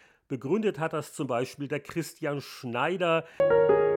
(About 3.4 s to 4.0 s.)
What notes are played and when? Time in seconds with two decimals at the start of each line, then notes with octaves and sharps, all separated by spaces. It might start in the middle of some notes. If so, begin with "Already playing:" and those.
Already playing: D#3 C#5
3.50 A#4
3.69 G#4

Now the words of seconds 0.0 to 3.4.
Begründet hat das zum Beispiel der Christian Schneider